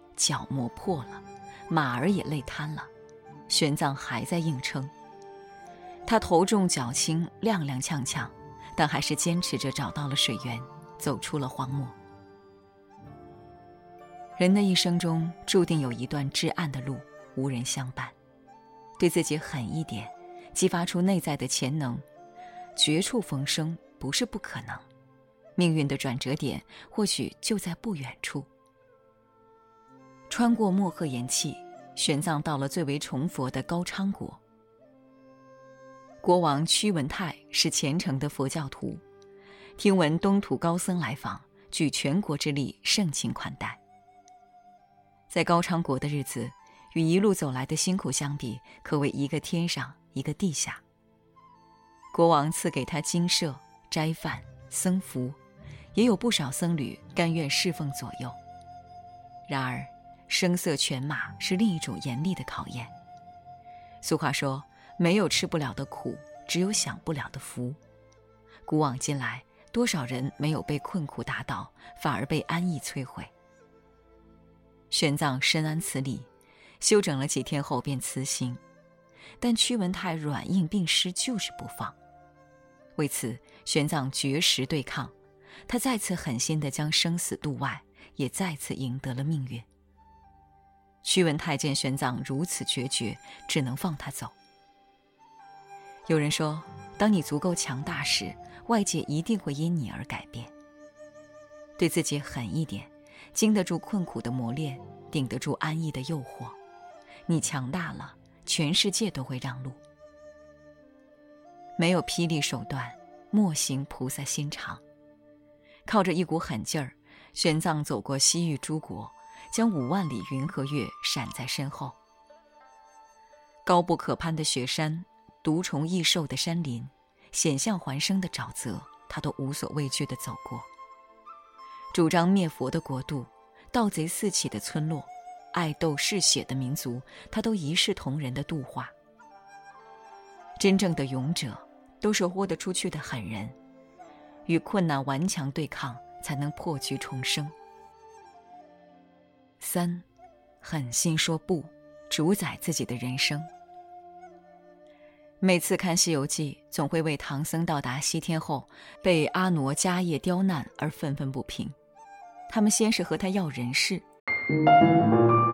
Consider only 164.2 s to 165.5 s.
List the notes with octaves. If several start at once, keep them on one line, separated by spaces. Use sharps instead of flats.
C7
D#3
F5
E3
A2
A#2
D6